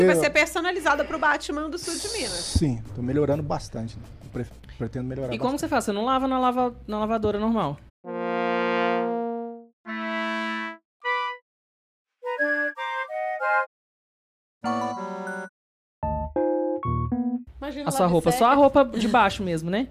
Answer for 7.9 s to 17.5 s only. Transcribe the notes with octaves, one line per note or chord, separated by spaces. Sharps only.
F3 A#3
A3 E4
B4 B5 D6
B4 A#5
D4 D5 G#6
C5 A#5 D6
D#5 F#5
C5 D#5 G#5 F6
A2 A#3 B3 D5 F#5 C#6
B5
F#3 G3
F#6
G#1 D2 D#5 A5
D#4 F4 C5 G#5
D#2 A#2 C#6
A#3 B3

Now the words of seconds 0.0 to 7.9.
assim, vai ser personalizada pro Batman do sul de Minas. Sim, tô melhorando bastante. né? Pre- Pretendo melhorar E como bastante. você faz? Você não lava na, lava, na lavadora normal?